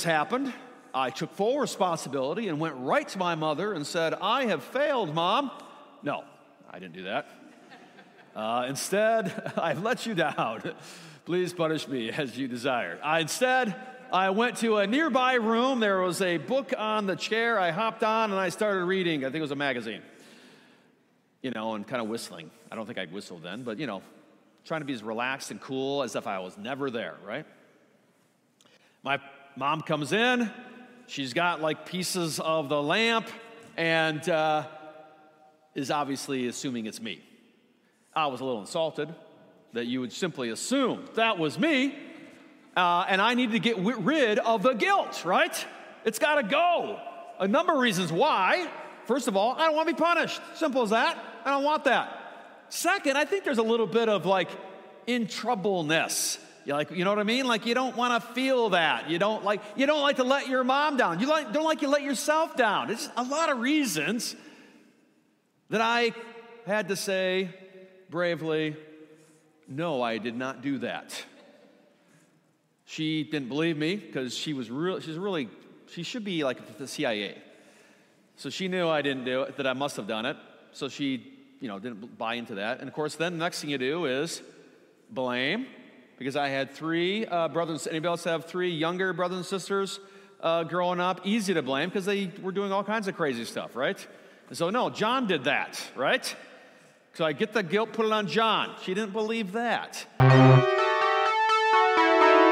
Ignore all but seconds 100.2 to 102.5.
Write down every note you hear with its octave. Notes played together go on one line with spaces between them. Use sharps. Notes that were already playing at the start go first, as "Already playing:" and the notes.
Already playing: C3 F#4 G4
D#5
A4
G4
A4
A4
F#4
E4
D#4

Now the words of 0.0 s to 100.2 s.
happened, I took full responsibility and went right to my mother and said, I have failed, Mom. No, I didn't do that. Uh, instead, I've let you down. Please punish me as you desire. I, instead, I went to a nearby room. There was a book on the chair. I hopped on and I started reading. I think it was a magazine. You know, and kind of whistling. I don't think I'd whistle then, but you know, trying to be as relaxed and cool as if I was never there, right? My mom comes in. She's got like pieces of the lamp, and uh, is obviously assuming it's me. I was a little insulted that you would simply assume that was me, uh, and I needed to get rid of the guilt, right? It's got to go. A number of reasons why. First of all, I don't want to be punished. Simple as that. I don't want that. Second, I think there's a little bit of like in troubleness. You like, you know what I mean? Like you don't want to feel that. You don't like you don't like to let your mom down. You like, don't like you let yourself down. It's a lot of reasons that I had to say bravely, no, I did not do that. She didn't believe me because she was real, she's really, she should be like the CIA. So she knew I didn't do it, that I must have done it. So she, you know, didn't buy into that. And of course, then the next thing you do is blame because I had three uh, brothers. Anybody else have three younger brothers and sisters uh, growing up? Easy to blame because they were doing all kinds of crazy stuff, right? And so, no, John did that, right? So I get the guilt, put it on John. She didn't believe that.